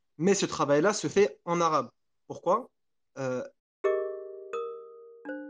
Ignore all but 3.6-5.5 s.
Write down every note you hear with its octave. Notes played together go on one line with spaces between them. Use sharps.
G4 G#4 A#4 D#5 D6
A#4 D#6
D4 C5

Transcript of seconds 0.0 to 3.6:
Mais ce travail-là se fait en arabe. Pourquoi? Euh,